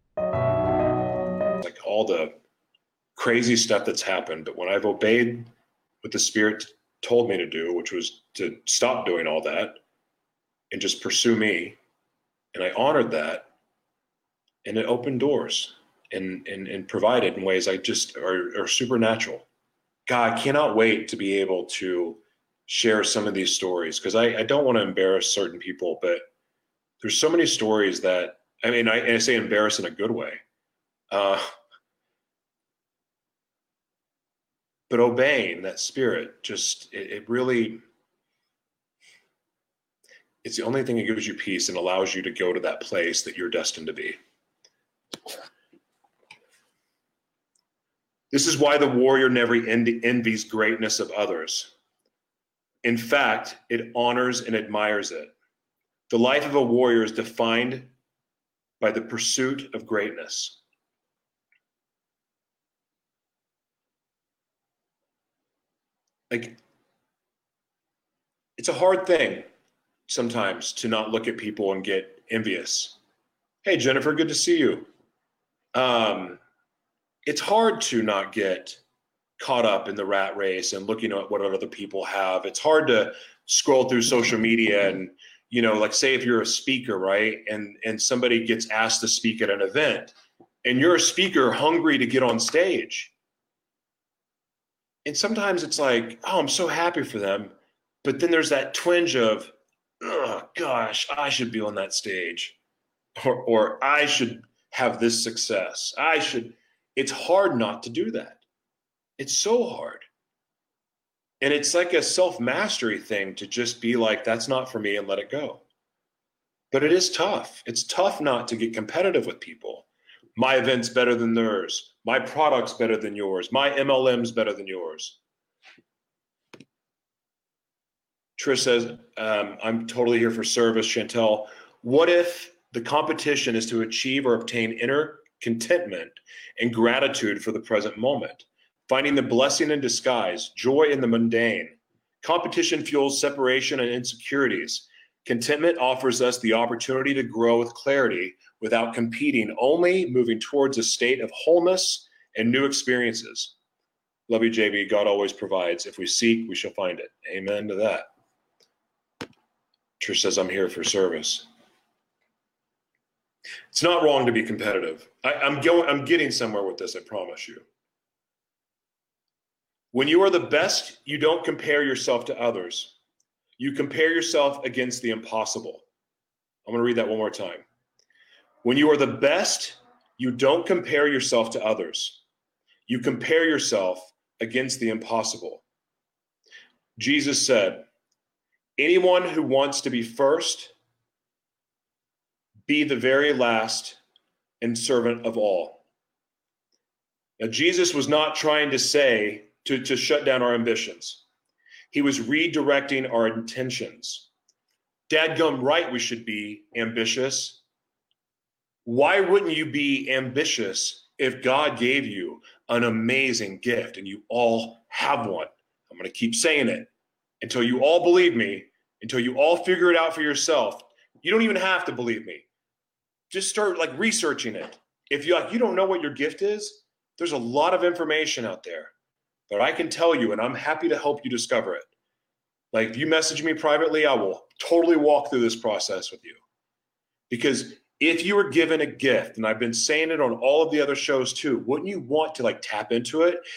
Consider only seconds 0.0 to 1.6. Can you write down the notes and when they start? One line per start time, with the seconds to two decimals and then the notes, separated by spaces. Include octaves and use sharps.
0.17 F#3 D#5
0.33 B2 E5
0.49 B1
0.64 B1
0.79 B2 D#5
0.94 F#3
1.10 F#3
1.25 F#3
1.41 G3 D#5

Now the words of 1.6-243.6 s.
like all the crazy stuff that's happened. But when I've obeyed what the Spirit told me to do, which was to stop doing all that and just pursue me, and I honored that, and it opened doors and and, and provided in ways I just are, are supernatural. God, I cannot wait to be able to share some of these stories because I, I don't want to embarrass certain people, but there's so many stories that I mean, I, I say embarrass in a good way. Uh, but obeying that spirit just it, it, really it's the only thing that gives you peace and allows you to go to that place that you're destined to be this is why the warrior never envies greatness of others in fact it honors and admires it the life of a warrior is defined by the pursuit of greatness. Like, it's a hard thing sometimes to not look at people and get envious. Hey, Jennifer, good to see you. Um, it's hard to not get caught up in the rat race and looking at what other people have. It's hard to scroll through social media and you know like say if you're a speaker right and and somebody gets asked to speak at an event and you're a speaker hungry to get on stage and sometimes it's like oh i'm so happy for them but then there's that twinge of oh gosh i should be on that stage or or i should have this success i should it's hard not to do that it's so hard and it's like a self mastery thing to just be like, that's not for me and let it go. But it is tough. It's tough not to get competitive with people. My event's better than theirs. My product's better than yours. My MLM's better than yours. Trish says, um, I'm totally here for service. Chantel, what if the competition is to achieve or obtain inner contentment and gratitude for the present moment? Finding the blessing in disguise, joy in the mundane. Competition fuels separation and insecurities. Contentment offers us the opportunity to grow with clarity without competing, only moving towards a state of wholeness and new experiences. Love you, JB. God always provides. If we seek, we shall find it. Amen to that. Trish says, I'm here for service. It's not wrong to be competitive. I, I'm going. I'm getting somewhere with this. I promise you. When you are the best, you don't compare yourself to others. You compare yourself against the impossible. I'm going to read that one more time. When you are the best, you don't compare yourself to others. You compare yourself against the impossible. Jesus said, Anyone who wants to be first, be the very last and servant of all. Now, Jesus was not trying to say to, to shut down our ambitions. He was redirecting our intentions. Dadgum right, we should be ambitious. Why wouldn't you be ambitious if God gave you an amazing gift and you all have one? I'm going to keep saying it until you all believe me, until you all figure it out for yourself. You don't even have to believe me. Just start like researching it. If you like, you don't know what your gift is, there's a lot of information out there. But I can tell you, and I'm happy to help you discover it. Like if you message me privately, I will totally walk through this process with you. Because if you were given a gift, and I've been saying it on all of the other shows too, wouldn't you want to like tap into it?